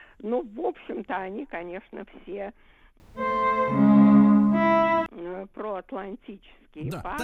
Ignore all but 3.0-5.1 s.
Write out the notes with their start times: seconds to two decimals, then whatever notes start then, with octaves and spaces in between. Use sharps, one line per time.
3.17 A3 C5
3.70 C#3 G#3
4.53 E4